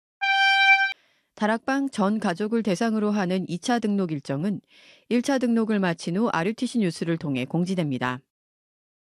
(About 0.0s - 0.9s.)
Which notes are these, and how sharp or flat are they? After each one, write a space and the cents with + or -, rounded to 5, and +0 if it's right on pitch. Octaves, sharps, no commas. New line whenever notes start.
G5 -5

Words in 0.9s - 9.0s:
다락방 전 가족을 대상으로 하는 2차 등록 일정은 1차 등록을 마친 후 RUTC 뉴스를 통해 공지됩니다.